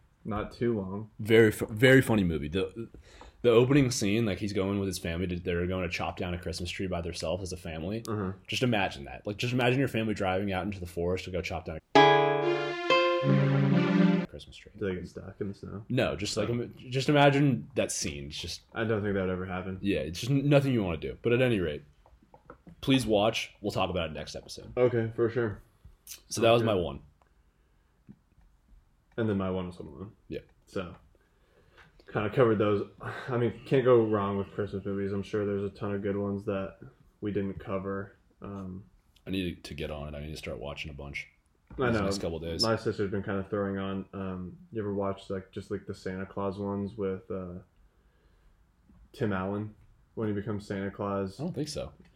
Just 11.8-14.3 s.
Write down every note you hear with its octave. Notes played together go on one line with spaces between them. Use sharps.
D3 E4 G#4
F4
C5
C#3 G3
F3 G3 D4